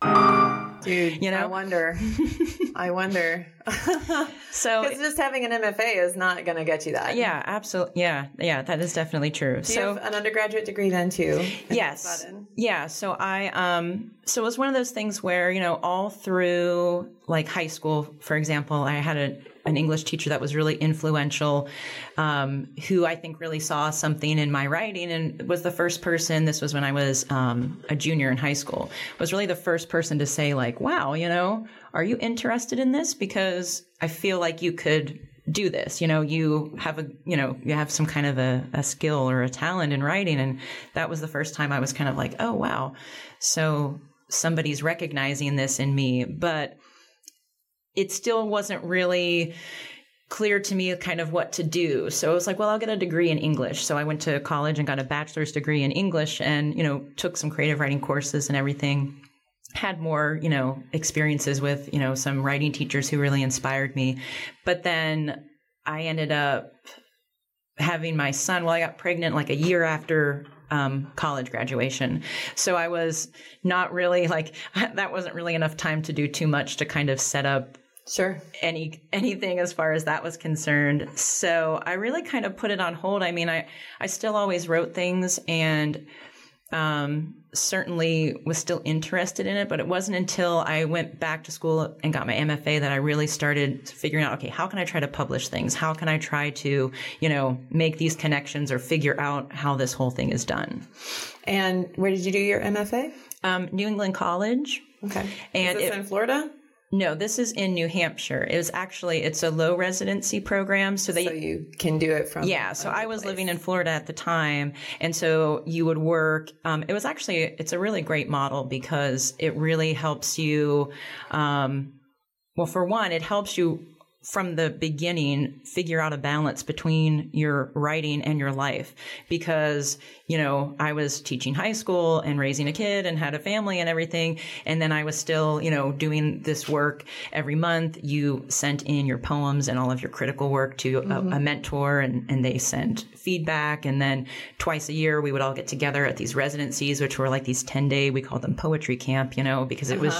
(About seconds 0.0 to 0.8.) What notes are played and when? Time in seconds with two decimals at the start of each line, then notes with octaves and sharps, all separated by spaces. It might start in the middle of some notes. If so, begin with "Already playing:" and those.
0.02 C2 C3 D#3 G#3 D#6
0.15 D6
0.29 D6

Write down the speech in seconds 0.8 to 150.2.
Dude, you know, I wonder. I wonder. so Because just having an MFA is not going to get you that. yeah, absolutely. Yeah, yeah, that is definitely true. Do you so have an undergraduate degree then too? yes yeah so i um so it was one of those things where you know all through like high school for example i had a an english teacher that was really influential um, who i think really saw something in my writing and was the first person this was when i was um, a junior in high school was really the first person to say like wow you know are you interested in this? Because i feel like you could do this. You know you have a you know you have some kind of a, a skill or a talent in writing. And that was the first time i was kind of like oh wow. So somebody's recognizing this in me but it still wasn't really clear to me kind of what to do so i was like well i'll get a degree in english so i went to college and got a bachelor's degree in english and you know took some creative writing courses and everything had more, you know, experiences with, you know, some writing teachers who really inspired me. But then I ended up having my son. Well, I got pregnant like a year after um, college graduation. So I was not really like, that wasn't really enough time to do too much to kind of set up Sure. any anything as far as that was concerned. So I really kind of put it on hold. I mean, I I still always wrote things and um, certainly was still interested in it, but it wasn't until I went back to school and got my MFA that I really started figuring out, okay, how can I try to publish things? How can I try to, you know, make these connections or figure out how this whole thing is done? And where did you do your MFA? Um, New England College. Okay. And is this it- in Florida? No, this is in New Hampshire. It was actually, it's a low residency program. So they, So you can do it from. Yeah, so I was living in Florida at the time, and so you would work. Um, it was actually it's a really great model because it really helps you. Um, well, for one, it helps you from the beginning figure out a balance between your writing and your life. Because you know i was teaching high school and raising a kid and had a family and everything. And then i was still you know doing this work every month. You sent in your poems and all of your critical work to a, mm-hmm. a mentor and, and they sent feedback. And then twice a year we would all get together at these residencies which were like these 10 day we called them poetry camp you know because it was uh-huh.